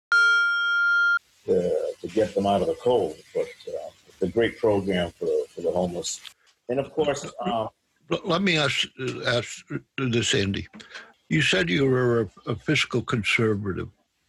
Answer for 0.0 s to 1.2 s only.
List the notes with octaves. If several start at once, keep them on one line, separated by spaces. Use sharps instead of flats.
F6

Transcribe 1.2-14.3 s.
uh, to get them out of the cold. But uh, it's a great program for, for the homeless. And of course, um, Let let me ask, ask this, Andy. You said you were a, a fiscal conservative.